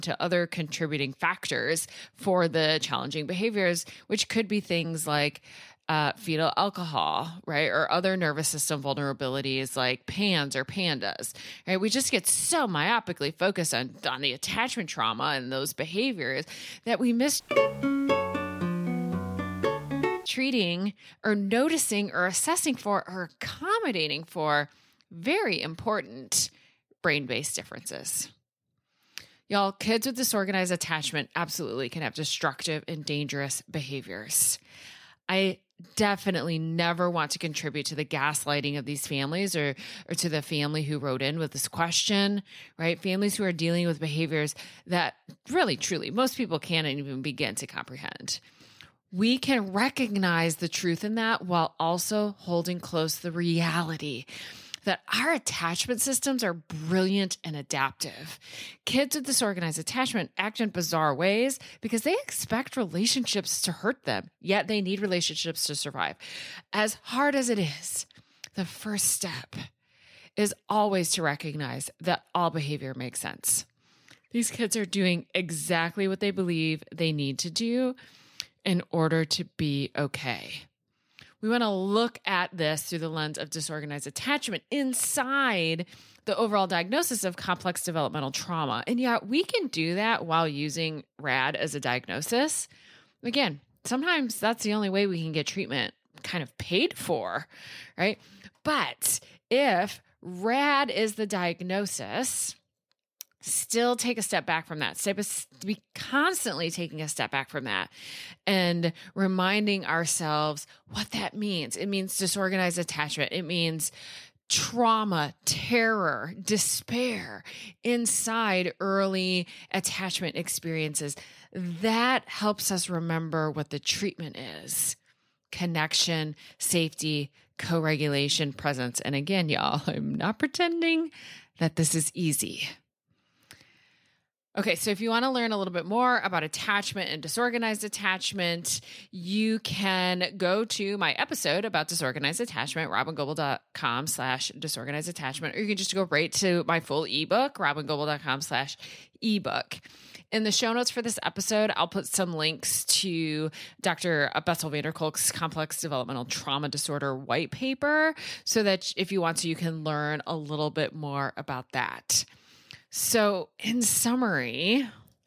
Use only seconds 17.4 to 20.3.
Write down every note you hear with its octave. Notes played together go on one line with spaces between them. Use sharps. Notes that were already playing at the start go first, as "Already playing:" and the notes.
D5
C#2 A4 C#5
C#4
F#2 A4 C#5
D4
F3
B3
F#2
D4
D2 A4 C#5
C#4
F#4 A4